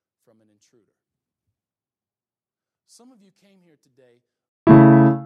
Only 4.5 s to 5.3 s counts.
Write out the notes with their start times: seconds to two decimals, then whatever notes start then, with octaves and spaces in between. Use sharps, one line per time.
4.67 C#3 A3 E4